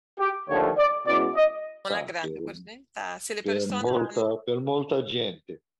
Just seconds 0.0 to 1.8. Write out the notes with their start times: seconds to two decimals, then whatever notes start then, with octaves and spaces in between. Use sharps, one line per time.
0.20 G4
0.49 D#2 D3 F3 A3 C#5
0.78 D5
1.06 B2 G#3 C#4 E4 D5
1.36 D#5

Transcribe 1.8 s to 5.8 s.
Una grande per, opportunità. Se le persone per, molta, per molta gente,